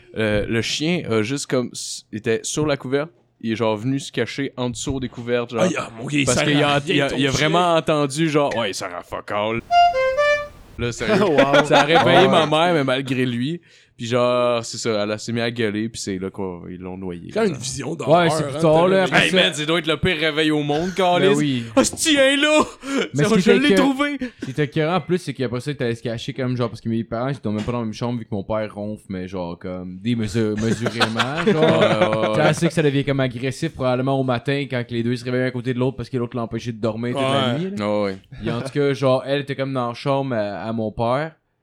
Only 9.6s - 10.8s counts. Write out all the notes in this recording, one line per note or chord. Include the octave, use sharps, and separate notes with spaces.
F5
C5
D5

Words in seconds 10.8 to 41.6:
là sérieux. wow. ça a réveillé Ouais. ma mère mais malgré lui puis genre c'est ça elle a- s'est mis à gueuler puis c'est là qu'ils l'ont noyé C'est quand une vision d'horreur. Ouais, c'est plus hein, tard, t'as là, hey ça- man ça doit être le pire réveil au monde Ben Carlis oui. hostie hein, là? Mais Ça, ce qui je l'ai que- trouvé Ce qui était écœurant en plus, c'est qu'après ça, t'allais se cacher comme genre, parce que mes parents, ils étaient même pas dans la même chambre vu que mon père ronfle, mais genre comme démesurément, genre. Tu sais que ça devient comme agressif probablement au matin quand que les deux se réveillent à côté de l'autre parce que l'autre l'empêchait de dormir toute la nuit. là. oh, ouais. Et en tout cas, genre, elle était comme dans la chambre à, à mon père.